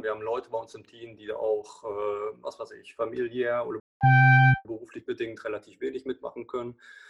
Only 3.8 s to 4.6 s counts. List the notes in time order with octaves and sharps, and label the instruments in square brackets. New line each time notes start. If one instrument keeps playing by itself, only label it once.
[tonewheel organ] C3 [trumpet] G5